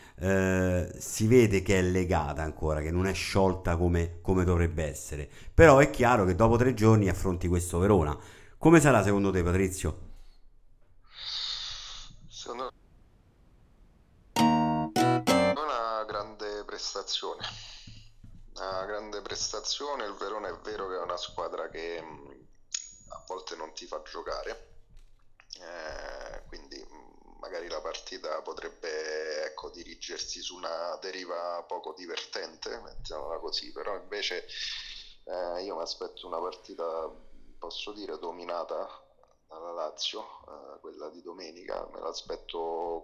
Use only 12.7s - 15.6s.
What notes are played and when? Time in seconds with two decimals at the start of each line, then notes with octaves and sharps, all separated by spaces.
14.36 D#2 A#5
14.96 B2 E4 F#4
15.27 F#2 C4 G#4 D5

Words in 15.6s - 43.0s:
è una grande prestazione. Una grande prestazione. Il Verona è vero che è una squadra che mm, a volte non ti fa giocare. Eh, quindi mm, magari la partita potrebbe ecco, dirigersi su una deriva poco divertente, mettiamola così, però invece eh, io mi aspetto una partita, posso dire, dominata dalla Lazio, eh, quella di domenica, me l'aspetto